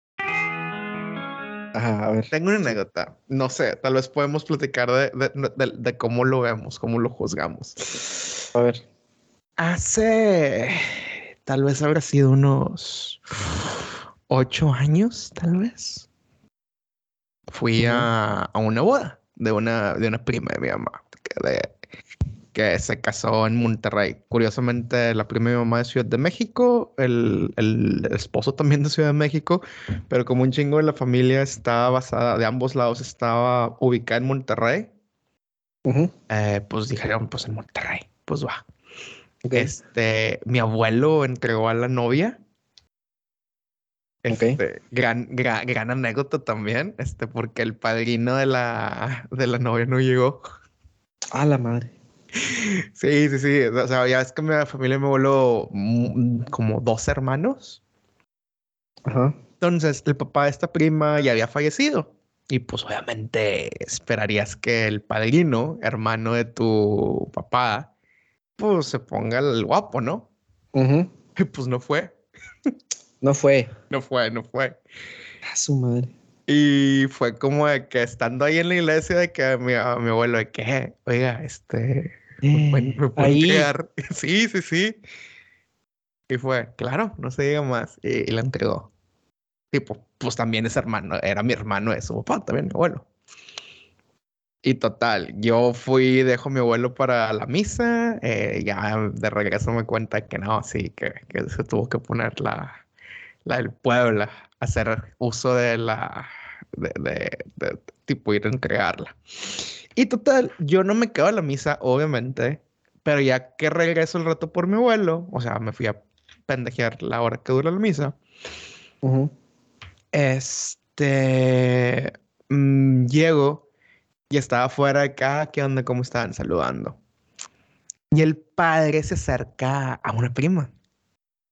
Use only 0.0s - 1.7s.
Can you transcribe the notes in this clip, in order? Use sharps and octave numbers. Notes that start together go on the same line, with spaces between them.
G4
E3 G#4
B3
G#3
E3
C#4
G#3